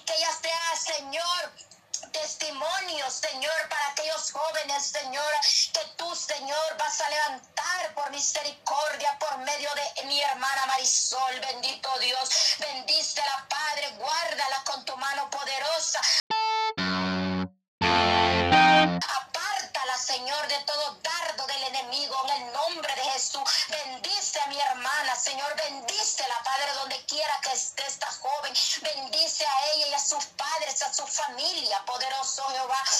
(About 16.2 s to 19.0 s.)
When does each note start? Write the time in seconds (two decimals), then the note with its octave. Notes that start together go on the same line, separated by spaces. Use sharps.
16.31 A4
16.78 F#2
17.82 F2 A3 A4
18.52 F2 D#4 D#5 G5